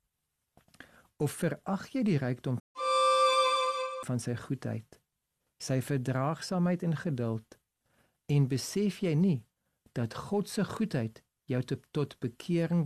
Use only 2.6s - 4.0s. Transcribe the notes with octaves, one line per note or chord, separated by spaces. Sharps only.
C5 D6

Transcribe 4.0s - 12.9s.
van sy goedheid, sy verdraagsaamheid en geduld en besef jy nie dat God se goedheid jou tot, tot bekering